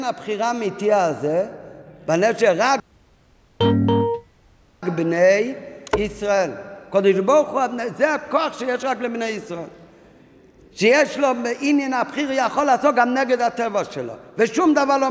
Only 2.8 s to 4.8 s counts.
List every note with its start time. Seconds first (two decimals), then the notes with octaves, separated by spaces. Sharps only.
3.60 G#2 G3 A#3 C#4 A#4 A#5
3.88 A#4 A#5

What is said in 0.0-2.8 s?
הבחירה האמיתי הזה? בנפש רק